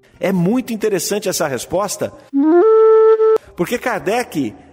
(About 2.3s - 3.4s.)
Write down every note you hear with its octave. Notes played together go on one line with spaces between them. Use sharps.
C#4
D#4
F4
A4
A4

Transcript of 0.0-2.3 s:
É muito interessante essa resposta,